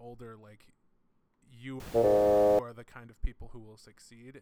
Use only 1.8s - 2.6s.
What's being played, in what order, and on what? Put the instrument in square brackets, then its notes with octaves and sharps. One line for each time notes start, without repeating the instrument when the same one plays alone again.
[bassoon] A#2
G#2